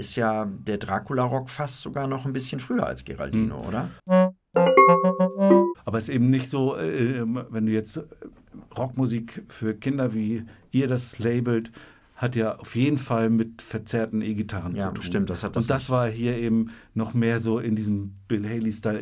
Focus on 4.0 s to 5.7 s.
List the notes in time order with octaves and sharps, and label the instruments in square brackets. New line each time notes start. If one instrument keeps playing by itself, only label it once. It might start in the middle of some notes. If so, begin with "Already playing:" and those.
[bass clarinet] F#3
[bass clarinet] F3 [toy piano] B4
[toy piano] C5
G4
[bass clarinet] F3
F#3
F#3
G3
[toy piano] F4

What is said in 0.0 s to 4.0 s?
ist ja der Dracula-Rock fast sogar noch ein bisschen früher als Geraldino, oder?